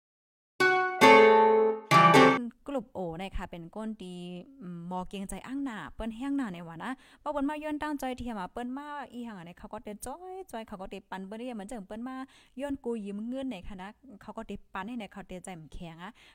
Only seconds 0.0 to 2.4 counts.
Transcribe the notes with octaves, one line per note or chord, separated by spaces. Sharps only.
F#4
A3 C4 G#4 A4 C#5
E3 F3 G3
E3 F#3 C4 G4 A4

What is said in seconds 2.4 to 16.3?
กลุ่มโอในค่ะเป็นก้นตีมอเกียงใจอ้างหน้าเปิ้นแห้งหน้าในว่านะเพราะเปิ้นมาย้อนตั้งใจเทียมเปิ้นมาอีหังอันนี้เขาก็ได้จ้อยจ้อยเขาก็ได้ปันเปิ้นเหมือนจังเปิ้นมาย้อนกูยืมเงินในค่ะนะเขาก็ได้ปันให้ในเขาได้ใจมันแข็งอะ